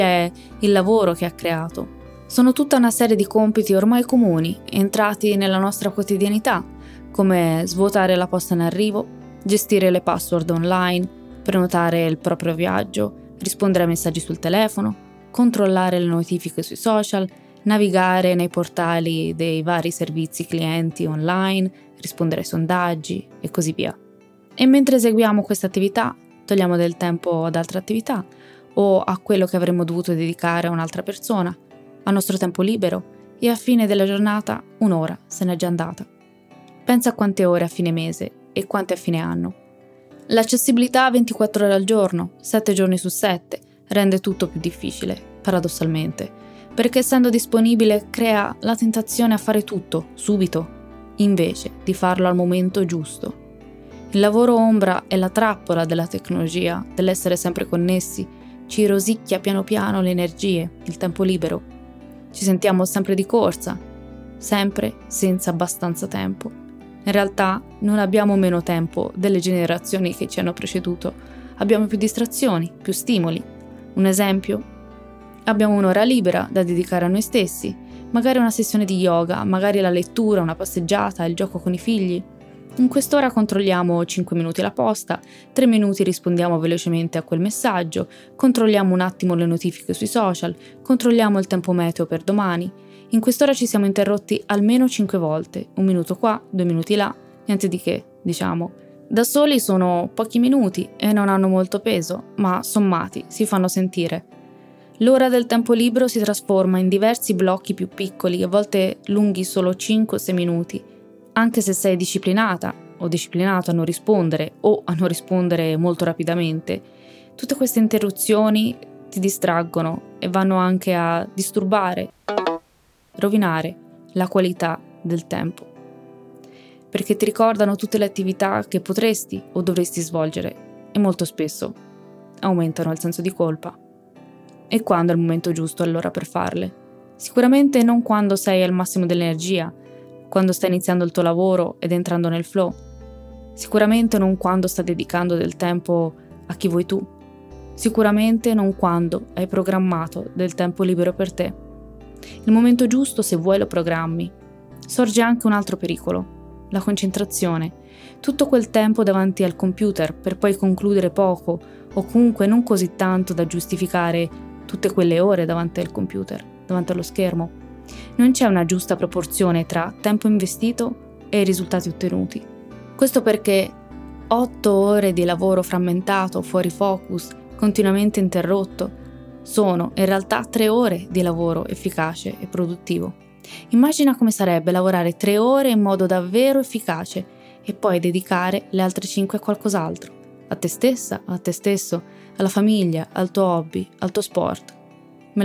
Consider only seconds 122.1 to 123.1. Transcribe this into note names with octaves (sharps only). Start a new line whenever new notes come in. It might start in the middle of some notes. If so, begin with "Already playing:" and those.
G#3
F#3
E3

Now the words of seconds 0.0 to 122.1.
è il lavoro che ha creato. Sono tutta una serie di compiti ormai comuni, entrati nella nostra quotidianità, come svuotare la posta in arrivo, gestire le password online, prenotare il proprio viaggio, rispondere a messaggi sul telefono, controllare le notifiche sui social, navigare nei portali dei vari servizi clienti online, rispondere ai sondaggi e così via. E mentre eseguiamo queste attività, togliamo del tempo ad altre attività o a quello che avremmo dovuto dedicare a un'altra persona, al nostro tempo libero e a fine della giornata un'ora se n'è già andata. Pensa a quante ore a fine mese e quante a fine anno. L'accessibilità 24 ore al giorno, 7 giorni su 7, rende tutto più difficile, paradossalmente, perché essendo disponibile crea la tentazione a fare tutto, subito, invece di farlo al momento giusto. Il lavoro ombra è la trappola della tecnologia, dell'essere sempre connessi, ci rosicchia piano piano le energie, il tempo libero. Ci sentiamo sempre di corsa, sempre senza abbastanza tempo. In realtà non abbiamo meno tempo delle generazioni che ci hanno preceduto, abbiamo più distrazioni, più stimoli. Un esempio? Abbiamo un'ora libera da dedicare a noi stessi, magari una sessione di yoga, magari la lettura, una passeggiata, il gioco con i figli. In quest'ora controlliamo 5 minuti la posta, 3 minuti rispondiamo velocemente a quel messaggio, controlliamo un attimo le notifiche sui social, controlliamo il tempo meteo per domani. In quest'ora ci siamo interrotti almeno 5 volte, un minuto qua, due minuti là, niente di che, diciamo. Da soli sono pochi minuti e non hanno molto peso, ma sommati si fanno sentire. L'ora del tempo libero si trasforma in diversi blocchi più piccoli, a volte lunghi solo 5-6 minuti anche se sei disciplinata o disciplinato a non rispondere o a non rispondere molto rapidamente, tutte queste interruzioni ti distraggono e vanno anche a disturbare,